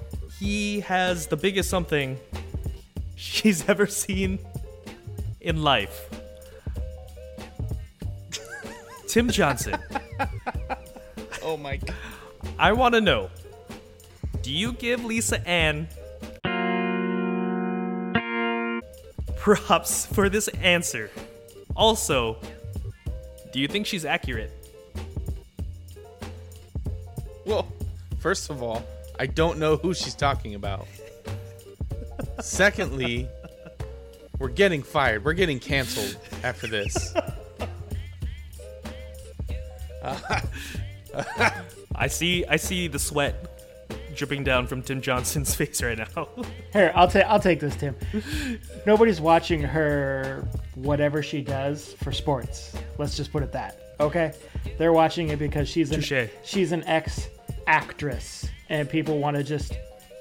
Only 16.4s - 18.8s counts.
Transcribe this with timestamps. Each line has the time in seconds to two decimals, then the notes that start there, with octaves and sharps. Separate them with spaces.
16.45 F#3 A#3 F4
18.15 A#3 F4 A#4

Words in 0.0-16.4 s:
he has the biggest something she's ever seen in life. Tim Johnson, oh my god I want to know do you give Lisa Ann